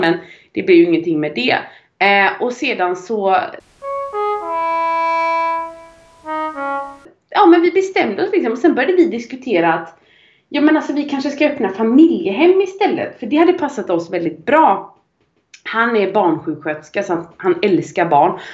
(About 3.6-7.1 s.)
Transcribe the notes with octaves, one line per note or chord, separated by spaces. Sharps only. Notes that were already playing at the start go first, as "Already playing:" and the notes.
C#5
G#4
E4
D#4
C#4